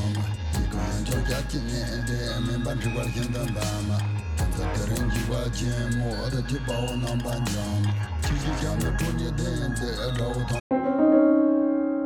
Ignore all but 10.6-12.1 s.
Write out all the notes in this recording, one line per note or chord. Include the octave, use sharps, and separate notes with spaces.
C4
C#4
D#4
C#4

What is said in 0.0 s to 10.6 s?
嘛？一个人叫家几年的，没办吃惯现在办嘛？现在的人一